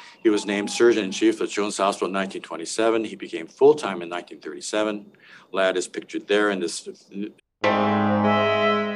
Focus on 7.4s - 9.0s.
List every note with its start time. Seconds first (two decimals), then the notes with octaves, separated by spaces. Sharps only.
7.64 G#2 G3 A3 C4
8.24 G#3 E5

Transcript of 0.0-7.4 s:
He was named surgeon in chief of Children's Hospital in 1927. He became full time in 1937. Ladd is pictured there in this, uh,